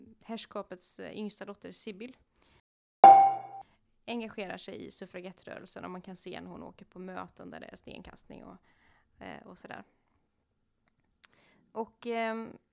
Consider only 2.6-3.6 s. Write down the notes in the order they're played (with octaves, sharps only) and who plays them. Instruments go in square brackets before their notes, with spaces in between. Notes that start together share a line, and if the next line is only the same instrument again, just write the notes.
[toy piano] G5